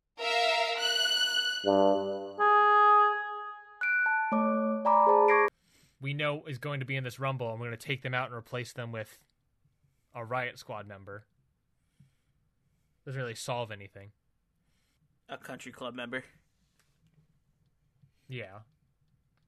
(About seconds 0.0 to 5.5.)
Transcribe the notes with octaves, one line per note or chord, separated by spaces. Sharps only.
A#4 E5 F5
F#6
G2
G#4
F#6 D7
A5
A3 C#5 D6
D5 G#5 A#5 B5 D6
G#4 C5 A5
C#6 D6 G#6 A#6 C7 D7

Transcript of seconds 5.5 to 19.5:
we know is going to be in this Rumble, and we're going to take them out and replace them with a Riott Squad member. Doesn't really solve anything. A country club member. Yeah.